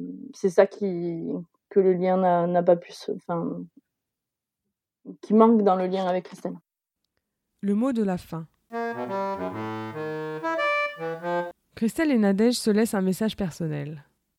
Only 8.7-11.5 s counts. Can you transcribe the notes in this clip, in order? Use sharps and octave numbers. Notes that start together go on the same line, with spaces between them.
A#3
B2
G3
F#2
A2
D#3
E4
D5
E3
F3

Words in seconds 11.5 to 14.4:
Christelle et Nadège se laissent un message personnel.